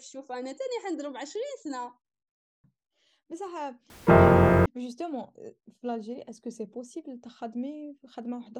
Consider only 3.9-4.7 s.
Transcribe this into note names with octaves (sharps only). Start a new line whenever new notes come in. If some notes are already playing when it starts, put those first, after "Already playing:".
F#1 F2 C3 F3 A#3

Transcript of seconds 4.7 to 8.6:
justement في l'Algérie est-ce que c'est possible تخدمي خدمة واحدة